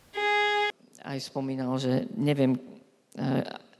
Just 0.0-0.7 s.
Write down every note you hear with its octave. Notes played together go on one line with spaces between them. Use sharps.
G#4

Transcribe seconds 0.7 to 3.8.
aj spomínal, že neviem, uh,